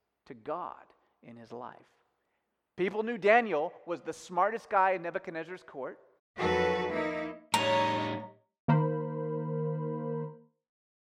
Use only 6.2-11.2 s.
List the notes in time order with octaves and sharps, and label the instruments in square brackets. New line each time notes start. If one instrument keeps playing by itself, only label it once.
[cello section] F2 D#3 F#3 F#4 A4 B4
A#3 D#4 E4
[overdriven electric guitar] A2 G3 [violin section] C#5 D#5 [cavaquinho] A#5
[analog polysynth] D#3 A#3 A#4 C5 B5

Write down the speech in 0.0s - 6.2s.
to God in his life. People knew Daniel was the smartest guy in Nebuchadnezzar's court,